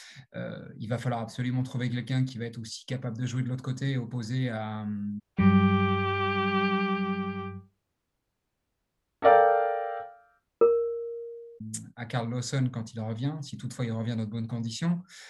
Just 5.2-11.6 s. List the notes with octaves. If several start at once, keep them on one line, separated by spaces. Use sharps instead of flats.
G2 F#3 G3 G4
A4 A#4 D5 F5 G5
A#4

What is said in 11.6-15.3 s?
à Carl Lawson quand il revient, si toutefois il revient dans de bonnes conditions.